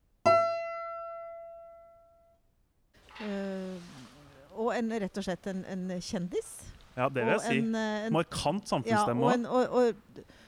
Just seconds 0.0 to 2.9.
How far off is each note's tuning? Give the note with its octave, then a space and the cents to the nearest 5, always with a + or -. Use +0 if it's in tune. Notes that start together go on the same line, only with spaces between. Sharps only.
E5 +30